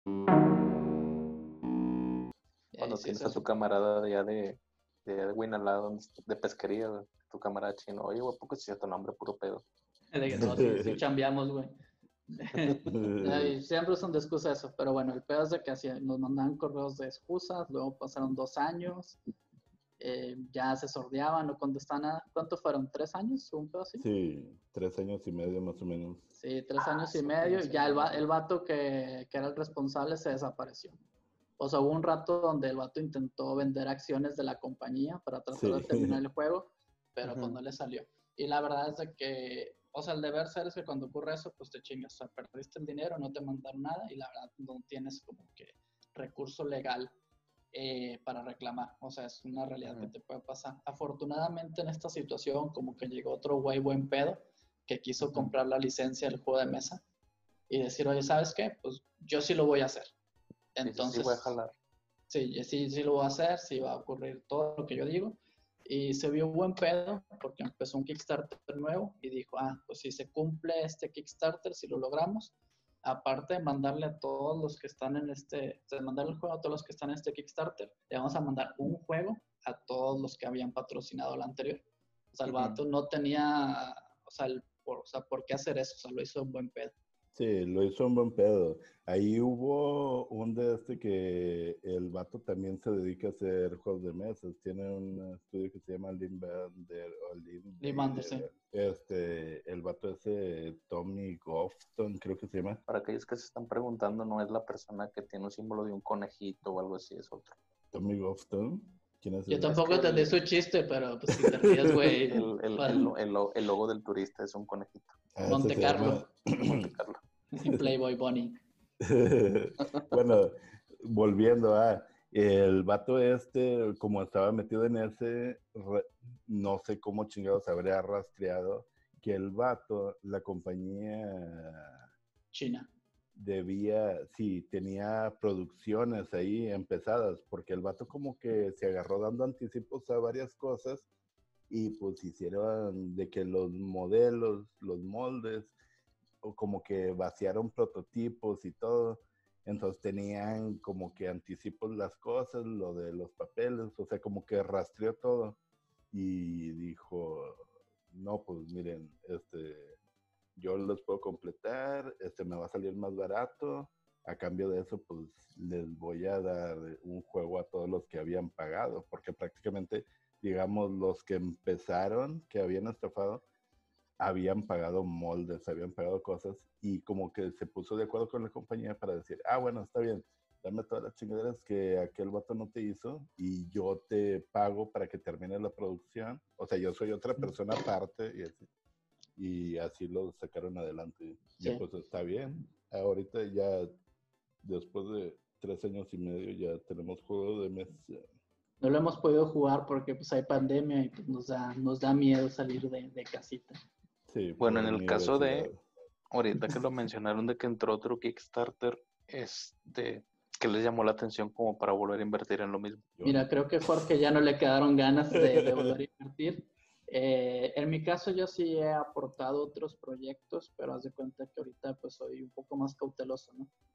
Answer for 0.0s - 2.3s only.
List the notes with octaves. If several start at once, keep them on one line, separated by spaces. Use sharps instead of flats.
G2
D#2 D#3 F#3
B1